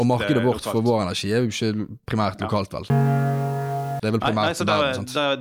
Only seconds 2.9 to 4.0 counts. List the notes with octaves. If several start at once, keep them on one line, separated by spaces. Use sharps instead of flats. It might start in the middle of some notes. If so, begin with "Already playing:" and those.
Already playing: C#3 A#3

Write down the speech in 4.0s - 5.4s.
Det er vel Nei, nei, primært så det, verden.